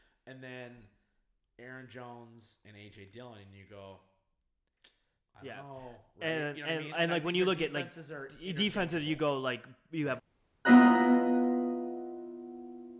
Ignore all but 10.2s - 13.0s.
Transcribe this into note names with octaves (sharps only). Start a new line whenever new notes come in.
B3 E4 F4 D#5 A#5 F#6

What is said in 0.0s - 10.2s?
and then Aaron Jones and AJ Dillon, and you go. I don't Yeah. know. right? And You know what I and, mean? and I like when you look at like defenses defensive, you go like you have